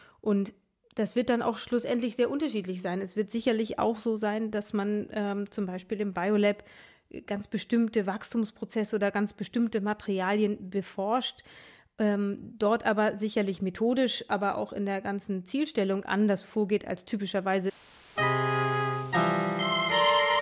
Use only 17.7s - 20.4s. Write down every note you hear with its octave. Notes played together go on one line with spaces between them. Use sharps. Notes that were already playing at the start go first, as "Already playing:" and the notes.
C3 G#4 D#5 B5
E3 F3 G3 A#5
E5 C6
A4 A#4 D5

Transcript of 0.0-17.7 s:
Und das wird dann auch schlussendlich sehr unterschiedlich sein. Es wird sicherlich auch so sein, dass man ähm, zum Beispiel im Biolab ganz bestimmte Wachstumsprozesse oder ganz bestimmte Materialien beforscht, ähm, dort aber sicherlich methodisch, aber auch in der ganzen Zielstellung anders vorgeht, als typischerweise